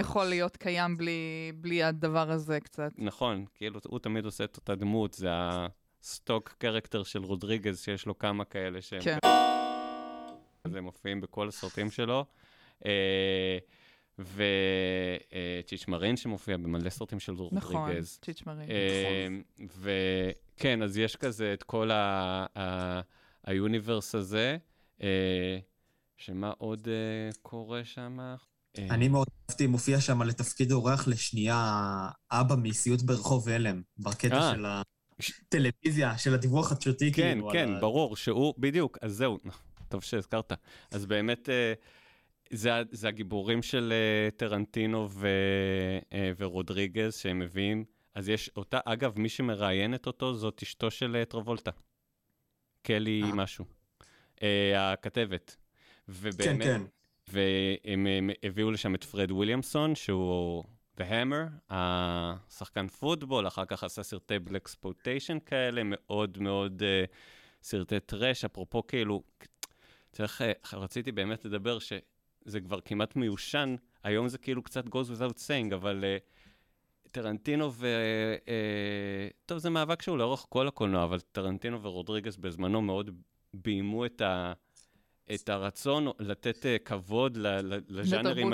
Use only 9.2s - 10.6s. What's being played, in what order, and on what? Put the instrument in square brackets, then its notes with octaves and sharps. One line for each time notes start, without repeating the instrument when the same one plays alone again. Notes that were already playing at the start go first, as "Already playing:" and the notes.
[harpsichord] A#3 B3 D#4 F#4 B4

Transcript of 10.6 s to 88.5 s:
כזה מופיעים בכל הסרטים שלו. וצ'יץ' מרין שמופיע במלא סרטים של נכון, רודריגז. צ'יץ' מרין. אה, וכן, אז יש כזה את כל ה- ה- ה universe הזה, אה, שמה עוד אה, קורה שם? אה, אני מאוד אהבתי, מופיע שם לתפקיד אורח לשנייה אבא מסיוט ברחוב הלם, בקטע אה. של הטלוויזיה, של הדיווח החדשותי, כן, כאילו. כן, על ברור, שהוא, בדיוק, אז זהו, טוב שהזכרת. אז באמת, אה, זה, זה הגיבורים של אה, טרנטינו ו, אה, ורודריגז שהם מביאים. אז יש אותה, אגב, מי שמראיינת אותו זאת אשתו של טרבולטה. קלי אה. משהו. הכתבת. כן, ובאמת, כן. והם הם הביאו לשם את פרד וויליאמסון, שהוא Hammer, השחקן פוטבול, אחר כך עשה סרטי blaxploitation כאלה, מאוד מאוד uh, סרטי trash, אפרופו כאילו, צריך, uh, רציתי באמת לדבר שזה כבר כמעט מיושן, היום זה כאילו קצת goes without saying, אבל uh, טרנטינו ו... טוב, זה מאבק שהוא לאורך כל הקולנוע, אבל טרנטינו ורודריגז בזמנו מאוד ביימו את ה... את הרצון לתת אה, כבוד לז'אנרים.